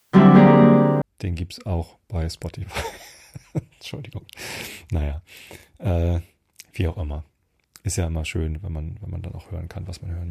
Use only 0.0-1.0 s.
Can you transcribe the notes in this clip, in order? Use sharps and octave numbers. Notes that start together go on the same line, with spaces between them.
D3 F#3 G3 C4 D4 E4
A#3 G4 G#4 D5 A#5